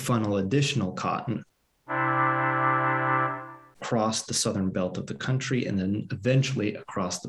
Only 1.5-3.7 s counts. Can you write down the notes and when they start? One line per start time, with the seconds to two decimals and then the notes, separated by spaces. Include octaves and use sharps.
1.88 C3 D4 E4